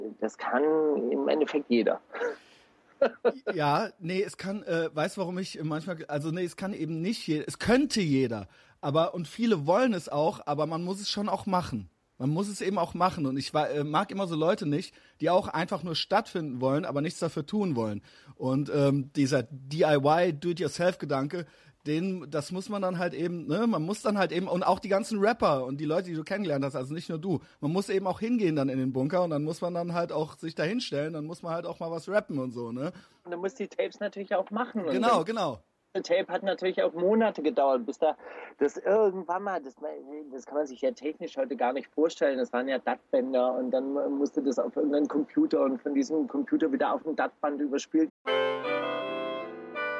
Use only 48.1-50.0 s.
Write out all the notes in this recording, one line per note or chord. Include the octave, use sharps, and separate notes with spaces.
C3 G3 C4 A4 C5
C3 E3 B3 D4 B4 D5
C5 E5
E2 C3 G3 D4
A2 F3 B3
B2 A3 D4 B4 D5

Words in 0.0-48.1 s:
das kann im Endeffekt jeder ja, nee, es kann, äh, weißt warum ich manchmal, also nee, es kann eben nicht jeder, es könnte jeder, aber und viele wollen es auch, aber man muss es schon auch machen. Man muss es eben auch machen und ich war, äh, mag immer so Leute nicht, die auch einfach nur stattfinden wollen, aber nichts dafür tun wollen. Und ähm, dieser DIY, Do-it-yourself-Gedanke, den, das muss man dann halt eben, ne, man muss dann halt eben, und auch die ganzen Rapper und die Leute, die du kennengelernt hast, also nicht nur du, man muss eben auch hingehen dann in den Bunker und dann muss man dann halt auch sich da hinstellen, dann muss man halt auch mal was rappen und so, ne. Und dann muss die Tapes natürlich auch machen. Genau, genau. Tape hat natürlich auch Monate gedauert, bis da das irgendwann mal, das, das kann man sich ja technisch heute gar nicht vorstellen, das waren ja DAT-Bänder und dann musste das auf irgendeinen Computer und von diesem Computer wieder auf ein DAT-Band überspielt